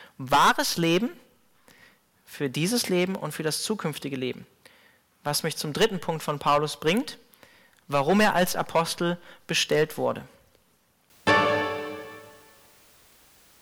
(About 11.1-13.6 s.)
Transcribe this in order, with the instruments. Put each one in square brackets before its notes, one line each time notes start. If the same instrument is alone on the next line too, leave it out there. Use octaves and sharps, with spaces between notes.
[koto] A4 C#5 D5 F#5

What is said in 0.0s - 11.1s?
Wahres Leben für dieses Leben und für das zukünftige Leben. Was mich zum dritten Punkt von Paulus bringt, warum er als Apostel bestellt wurde.